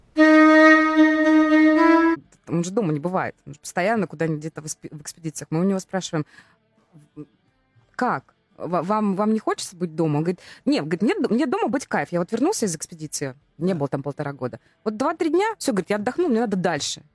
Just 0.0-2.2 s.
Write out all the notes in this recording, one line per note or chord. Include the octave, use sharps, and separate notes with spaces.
D#4
D#4
D#4
D#4
E4